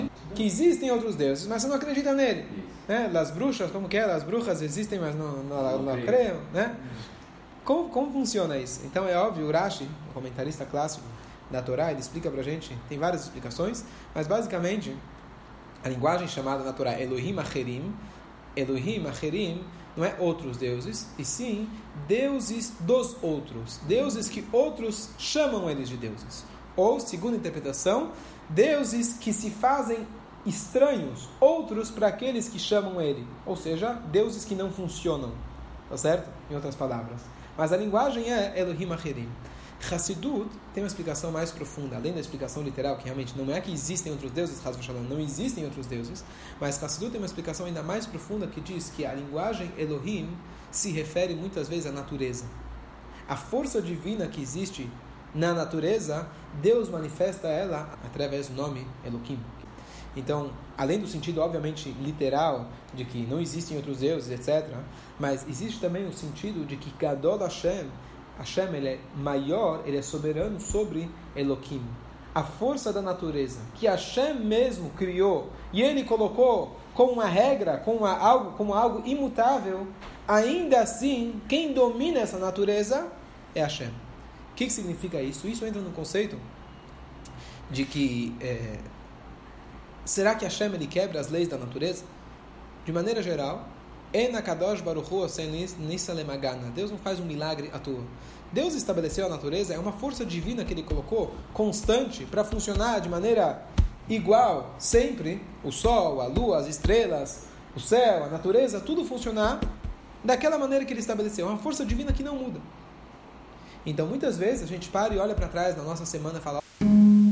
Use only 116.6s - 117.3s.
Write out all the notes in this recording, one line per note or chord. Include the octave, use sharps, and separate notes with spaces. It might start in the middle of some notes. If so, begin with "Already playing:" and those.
G#3